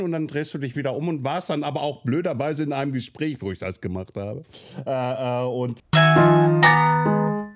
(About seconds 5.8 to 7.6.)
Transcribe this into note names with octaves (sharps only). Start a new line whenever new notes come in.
D#3 F#4 E5 G#5
F3 D#4 F4
B3 G#5 A#5 D6 A6
G#3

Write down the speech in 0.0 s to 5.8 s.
und dann drehst du dich wieder um und warst dann aber auch blöderweise in einem Gespräch, wo ich das gemacht habe. Äh, äh, und